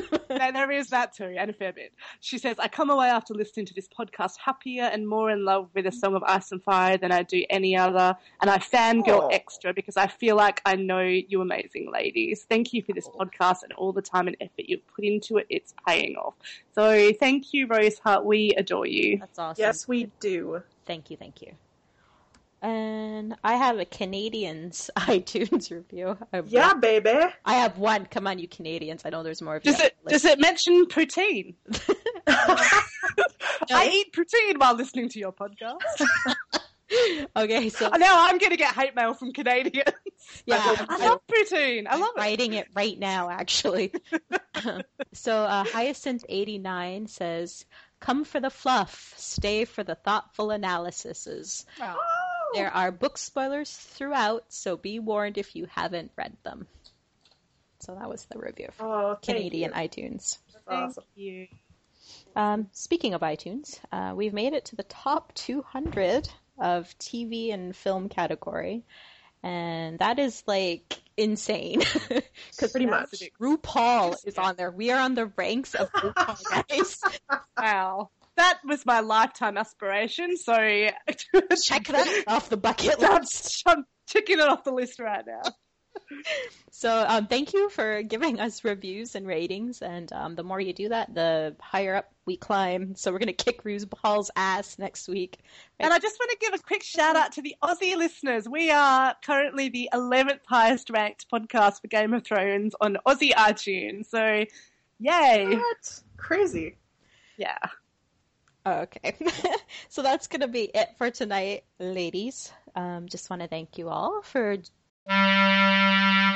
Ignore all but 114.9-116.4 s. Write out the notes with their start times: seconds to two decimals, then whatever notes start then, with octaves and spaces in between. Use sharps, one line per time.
115.08 G3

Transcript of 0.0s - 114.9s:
there there is that too, and a fair bit. She says, I come away after listening to this podcast happier and more in love with A Song of Ice and Fire than I do any other, and I fangirl Aw. extra because I feel like I know you amazing ladies. Thank you for this oh. podcast and all the time and effort you've put into it. It's paying off. So thank you, Rose Hart. We adore you. That's awesome. Yes, we do. Thank you, thank you. And I have a Canadians iTunes review. I have Yeah, one- baby. I have one. Come on, you Canadians. I know there's more of you. Does it does it mention poutine? I eat poutine while listening to your podcast. Okay, so now I'm going to get hate mail from Canadians. yeah, I love poutine. I love I'm it. writing it right now, actually. so uh, Hyacinth89 says, Come for the fluff, stay for the thoughtful analyses. There are book spoilers throughout, so be warned if you haven't read them. So that was the review from Oh, Canadian you. iTunes. That's Thank awesome. you. Um, speaking of iTunes, uh, we've made it to the top 200 of TV and film category, and that is like insane. Because Pretty much. RuPaul is on there. We are on the ranks of RuPaul, guys. Wow. That was my lifetime aspiration, so Check that off the bucket list. I'm, I'm ticking it off the list right now. So um, thank you for giving us reviews and ratings, and um, the more you do that, the higher up we climb. So we're gonna kick RuPaul's ass next week. And I just want to give a quick shout out to the Aussie listeners. We are currently the 11th highest ranked podcast for Game of Thrones on Aussie iTunes. So, yay. What? Crazy. Yeah. Okay. so that's going to be it for tonight, ladies. Um, just want to thank you all for